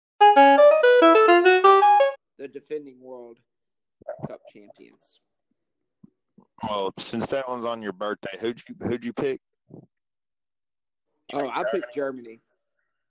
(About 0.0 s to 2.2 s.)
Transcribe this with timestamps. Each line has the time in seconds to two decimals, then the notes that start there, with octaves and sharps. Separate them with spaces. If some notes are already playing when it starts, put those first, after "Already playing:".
0.21 G#4
0.36 C#4
0.58 D5
0.71 D#5
0.83 B4
1.02 E4
1.15 A4
1.28 F4
1.45 F#4
1.64 G4
1.82 G#5
2.00 C#5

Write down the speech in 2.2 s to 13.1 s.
the defending World Cup champions? Well, since that one's on your birthday, who'd you who'd you pick? Oh, I picked Germany.